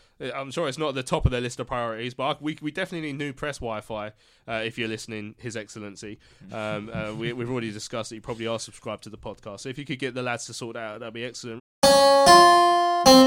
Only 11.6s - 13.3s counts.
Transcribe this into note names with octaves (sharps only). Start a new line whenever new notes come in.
C#4
F4
C4